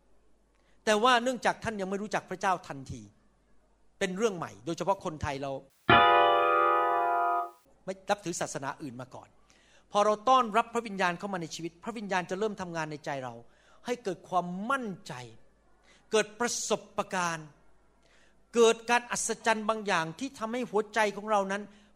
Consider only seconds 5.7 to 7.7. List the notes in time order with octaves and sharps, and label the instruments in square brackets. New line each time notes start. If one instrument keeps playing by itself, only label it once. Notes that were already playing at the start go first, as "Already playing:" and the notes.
[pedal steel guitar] F4 G4 G#4 B4 D5